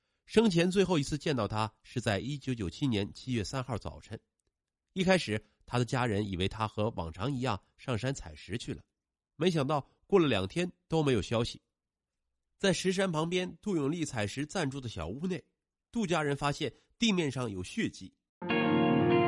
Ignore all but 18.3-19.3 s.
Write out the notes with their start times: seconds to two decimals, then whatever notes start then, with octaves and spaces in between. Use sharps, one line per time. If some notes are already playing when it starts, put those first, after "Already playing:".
18.42 F3
18.49 D#3 A#3 F4 C#5
18.60 F3
18.70 C#3
18.80 D#3
18.91 C#3
19.01 A#2
19.10 A#3 F4